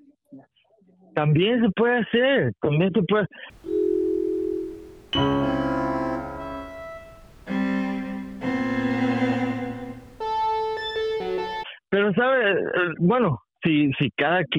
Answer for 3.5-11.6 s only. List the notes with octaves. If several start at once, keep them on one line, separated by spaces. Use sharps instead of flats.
E4 F#4 G#4
C#2 C#4 F#7
C4 E4 F4
E5
G3 C4
A#2 B3 C4
A4
A6
A4
F#3
A4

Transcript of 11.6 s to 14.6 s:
Pero, ¿sabe? Eh, Bueno, si, si cada